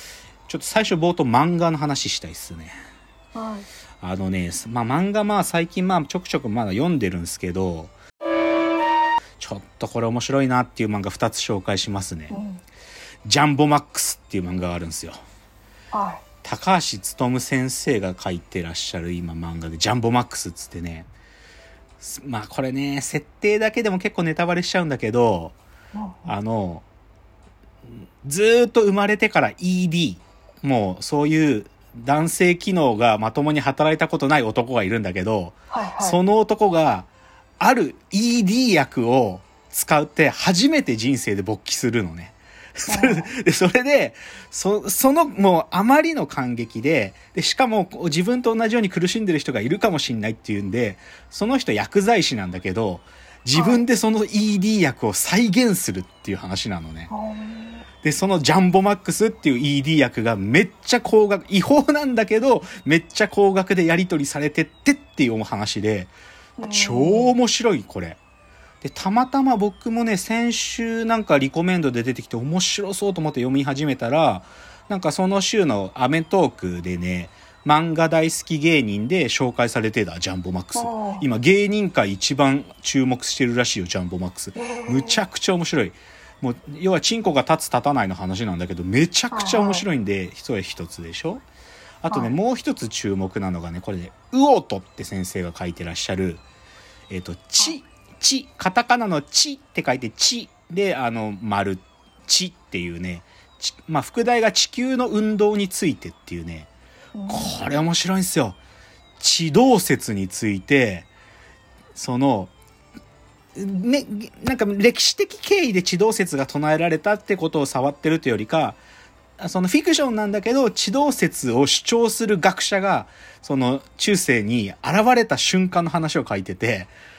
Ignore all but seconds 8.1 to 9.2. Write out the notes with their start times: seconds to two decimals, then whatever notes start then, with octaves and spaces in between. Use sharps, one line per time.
8.23 E4 C#5 D5
8.78 A#5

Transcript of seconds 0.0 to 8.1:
ちょっと最初冒頭漫画の話したいっすね。はい。あのね、まあ漫画まあ最近まあちょくちょくまだ読んでるんですけど、